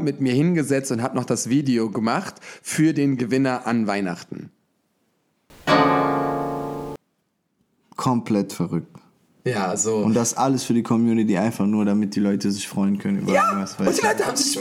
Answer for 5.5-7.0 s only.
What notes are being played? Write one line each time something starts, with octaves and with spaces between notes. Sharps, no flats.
D3 F3 G#3 A#3 C#4 F#4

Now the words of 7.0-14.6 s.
Komplett verrückt. Ja, so. Und das alles für die Community, einfach nur, damit die Leute sich freuen können über Ja, irgendwas. und die? Leute haben sich